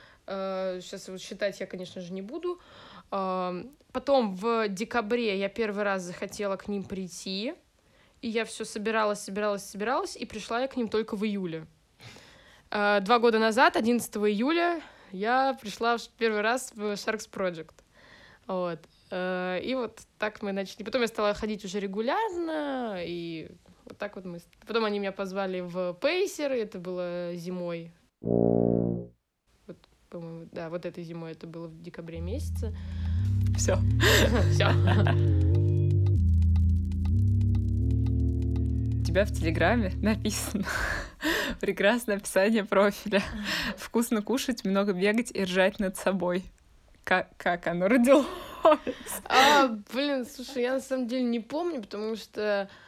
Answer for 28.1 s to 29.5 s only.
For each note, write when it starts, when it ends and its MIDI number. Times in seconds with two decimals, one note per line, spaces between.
28.23 28.98 34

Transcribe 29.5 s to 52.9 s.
Вот, по-моему, да, вот этой зимой это было в декабре месяце. Все. Все. Тебя в Телеграме написано прекрасное описание профиля. Вкусно кушать, много бегать и ржать над собой. Как, как оно родилось? А, блин, слушай, я на самом деле не помню, потому что